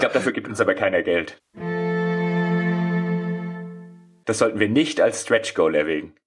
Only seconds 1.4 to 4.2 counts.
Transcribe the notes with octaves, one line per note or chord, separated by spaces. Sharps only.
F3 A3 A4